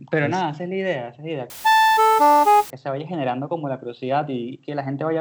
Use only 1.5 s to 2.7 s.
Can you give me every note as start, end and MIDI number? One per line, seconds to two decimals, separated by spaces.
1.65 1.97 81
1.98 2.18 69
2.20 2.43 62
2.46 2.60 68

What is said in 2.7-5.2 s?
que se vaya generando como la curiosidad y que la gente vaya